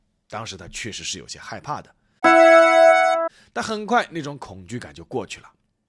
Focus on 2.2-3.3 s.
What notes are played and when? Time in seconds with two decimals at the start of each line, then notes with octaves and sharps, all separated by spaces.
2.24 E4 E5 F#5